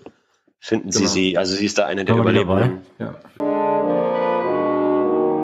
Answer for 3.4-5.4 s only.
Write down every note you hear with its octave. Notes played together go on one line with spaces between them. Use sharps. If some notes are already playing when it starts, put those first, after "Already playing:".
Already playing: D3 G#3 D4
D5
F2 F3 A#3
B4
B2 G#3 D4 F#4
F#2 D#3 A#3 D#4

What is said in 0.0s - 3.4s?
Finden sie Genau. sie. Also sie ist da eine der Überlebenden. ja,